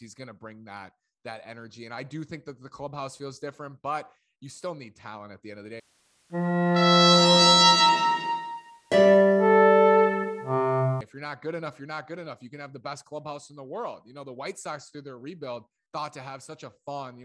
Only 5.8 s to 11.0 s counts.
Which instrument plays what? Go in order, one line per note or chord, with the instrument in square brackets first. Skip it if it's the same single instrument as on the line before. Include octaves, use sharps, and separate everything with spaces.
[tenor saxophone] F3
[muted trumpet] E5
[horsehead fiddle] A#5
[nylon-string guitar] G3 D5 E5
[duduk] A4
C3